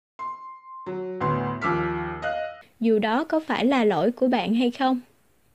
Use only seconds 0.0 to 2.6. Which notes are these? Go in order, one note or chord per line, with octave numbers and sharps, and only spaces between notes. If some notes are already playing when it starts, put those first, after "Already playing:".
C6
F#3
D2 A2 B3 C6
D#2 F3 D6 E6 F6 B6
D#5 F5 F#6